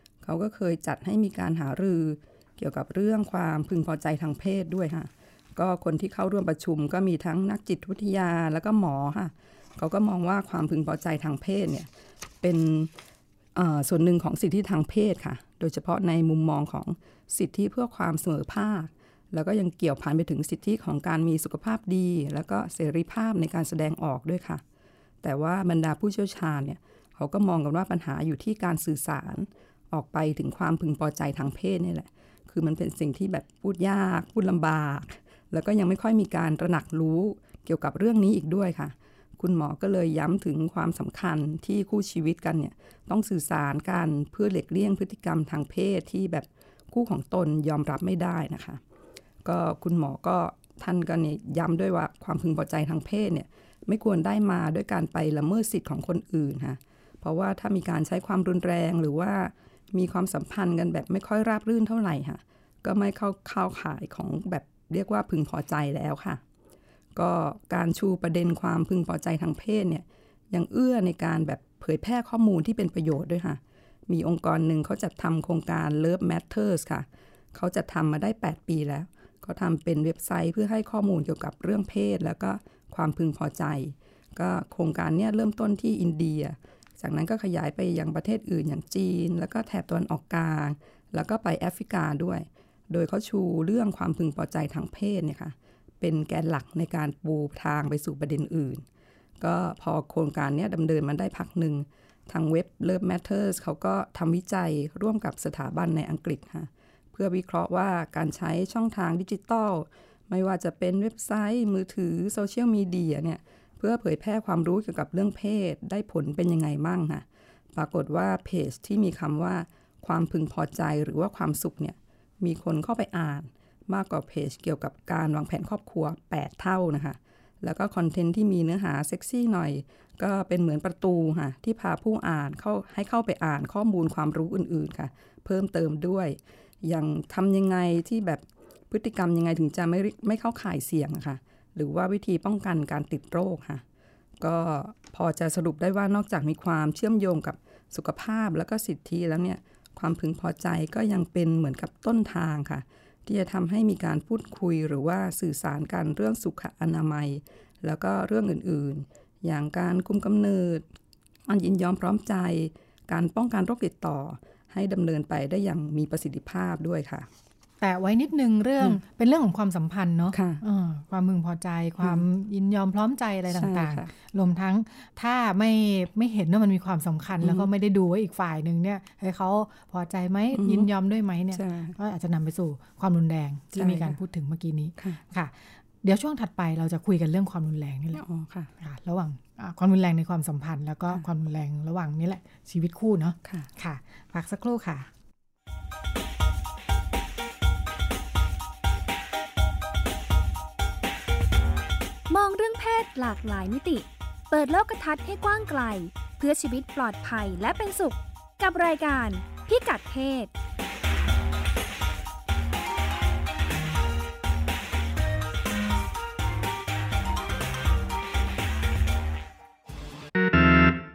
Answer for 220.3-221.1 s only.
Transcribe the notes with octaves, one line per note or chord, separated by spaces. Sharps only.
F#3 A#4
D#2 F3 C4 A4 E5 F6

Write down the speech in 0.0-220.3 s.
เขาก็เคยจัดให้มีการหารือเกี่ยวกับเรื่องความพึงพอใจทางเพศด้วยค่ะก็คนที่เข้าร่วมประชุมก็มีทั้งนักจิตวิทยาแล้วก็หมอค่ะเขาก็มองว่าความพึงพอใจทางเพศเนี่ยเป็นส่วนหนึ่งของสิทธิทางเพศค่ะ โดยเฉพาะในมุมมองของสิทธิเพื่อความเสมอภาคแล้วก็ยังเกี่ยวพันไปถึงสิทธิของการมีสุขภาพดี แล้วก็เสรีภาพในการแสดงออกด้วยค่ะแต่ว่าบรรดาผู้เชี่ยวชาญเนี่ยเขาก็มองกันว่าปัญหาอยู่ที่การสื่อสารออกไปถึงความพึงพอใจทางเพศนี่แหละคือมันเป็นสิ่งที่แบบพูดยาก พูดลำบากแล้วก็ยังไม่ค่อยมีการตระหนักรู้เกี่ยวกับเรื่องนี้อีกด้วยค่ะคุณหมอก็เลยย้ำถึงความสำคัญที่คู่ชีวิตกันเนี่ยต้องสื่อสารกันเพื่อหลีกเลี่ยงพฤติกรรมทางเพศที่แบบคู่ของตนยอมรับไม่ได้นะคะก็คุณหมอก็ท่านก็เนี่ยย้ำด้วยว่าความพึงพอใจทางเพศเนี่ยไม่ควรได้มาด้วยการไปละเมิดสิทธิ์ของคนอื่นค่ะเพราะว่าถ้ามีการใช้ความรุนแรงหรือว่ามีความสัมพันธ์กันแบบไม่ค่อยราบรื่นเท่าไหร่ค่ะก็ไม่เข้าเข้าขายของแบบเรียกว่าพึงพอใจแล้วค่ะก็การชูประเด็นความพึงพอใจทางเพศเนี่ยยังเอื้อในการแบบเผยแพร่ข้อมูลที่เป็นประโยชน์ด้วยค่ะ มีองค์กรหนึ่งเขาจัดทำโครงการ Love Matters ค่ะ เขาจะทำมาได้ 8 ปีแล้ว เขาทำเป็นเว็บไซต์เพื่อให้ข้อมูลเกี่ยวกับเรื่องเพศ แล้วก็ความพึงพอใจก็โครงการนี้เริ่มต้นที่อินเดียจากนั้นก็ขยายไปยังประเทศอื่นอย่างจีน แล้วก็แถบตะวันออกกลางแล้วก็ไปแอฟริกาด้วยโดยเขาชูเรื่องความพึงพอใจทางเพศเนี่ยค่ะเป็นแกนหลักในการปูทางไปสู่ประเด็นอื่นก็พอโครงการนี้ดำเนินมาได้พักหนึ่ง ทางเว็บ Love Matters เขาก็ทำวิจัยร่วมกับสถาบันในอังกฤษค่ะ เพื่อวิเคราะห์ว่าการใช้ช่องทางดิจิตอลไม่ว่าจะเป็นเว็บไซต์มือถือโซเชียลมีเดียเนี่ยเพื่อเผยแพร่ความรู้เกี่ยวกับเรื่องเพศได้ผลเป็นยังไงมั่งค่ะปรากฏว่าเพจที่มีคำว่าความพึงพอใจหรือว่าความสุขเนี่ยมีคนเข้าไปอ่านมากกว่าเพจเกี่ยวกับการวางแผนครอบครัว 8 เท่านะคะ แล้วก็คอนเทนต์ที่มีเนื้อหาเซ็กซี่หน่อยก็เป็นเหมือนประตูค่ะ ที่พาผู้อ่านเข้าให้เข้าไปอ่านข้อมูลความรู้อื่นๆค่ะเพิ่มเติมด้วยอย่างทำยังไงที่แบบพฤติกรรมยังไงถึงจะไม่ไม่เข้าข่ายเสี่ยงะค่ะหรือว่าวิธีป้องกันการติดโรคค่ะก็พอจะสรุปได้ว่านอกจากมีความเชื่อมโยงกับสุขภาพแล้วก็สิทธิแล้วเนี่ยความพึงพอใจก็ยังเป็นเหมือนกับต้นทางค่ะที่จะทำให้มีการพูดคุยหรือว่าสื่อสารกันเรื่องสุขอนามัยแล้วก็เรื่องอื่นๆ อย่างการคุมกำเนิดอันยินยอมพร้อมใจการป้องกันโรคติดต่อให้ดำเนินไปได้อย่างมีประสิทธิภาพด้วยค่ะแต่ไว้นิดนึงเรื่องเป็นเรื่องของความสัมพันธ์เนาะค่ะเออความมึงพอใจความยินยอมพร้อมใจอะไรใช่ต่างค่ะๆรวมทั้งถ้าไม่ไม่เห็นว่ามันมีความสำคัญ แล้วก็ไม่ได้ดูว่าอีกฝ่ายหนึ่งเนี่ยให้เขาพอใจไหมยินยอมด้วยไหมเนี่ยใช่ก็อาจจะนำไปสู่ความรุนแรงที่ใช่มีการค่ะพูดถึงเมื่อกี้นี้ค่ะค่ะเดี๋ยวช่วงถัดไปเราจะคุยกันเรื่องความรุนแรงนี่แหละอ๋อค่ะค่ะระหว่างอ่าความรุนแรงในความสัมพันธ์ แล้วก็ความรุนแรงระหว่างนี่แหละชีวิตคู่เนาะค่ะค่ะพักสักครู่ค่ะมองเรื่องเพศหลากหลายมิติเปิดโลกทัศน์ให้กว้างไกลเพื่อชีวิตปลอดภัยและเป็นสุขกับรายการพิกัดเพศ